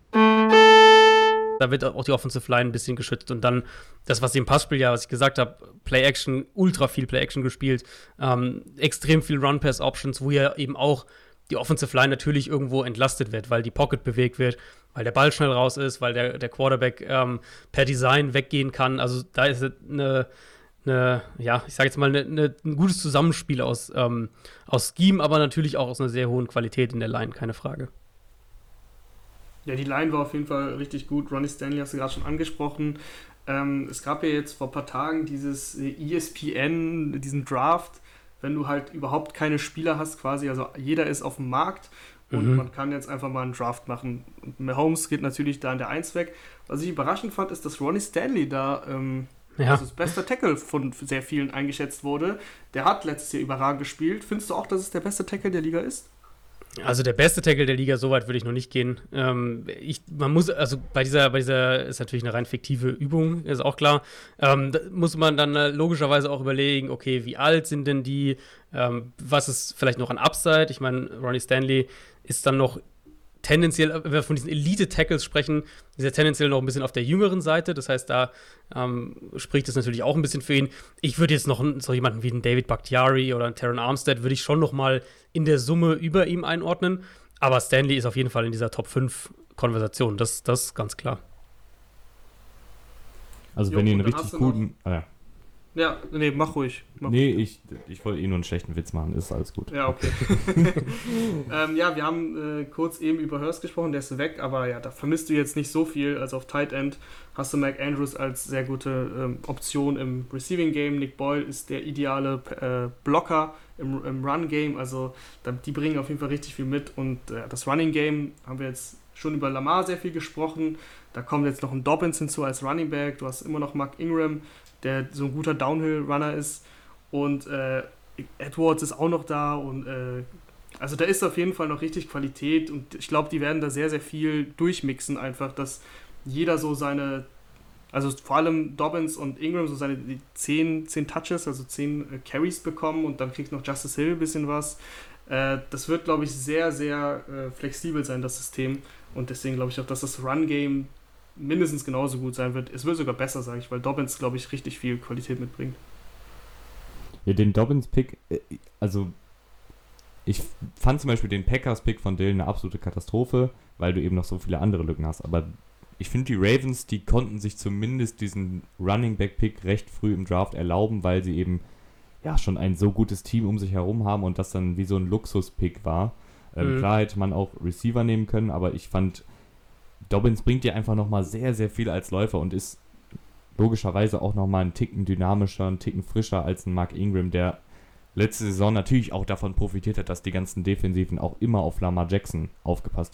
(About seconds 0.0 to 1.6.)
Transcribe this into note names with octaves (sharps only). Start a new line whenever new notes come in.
A3
A4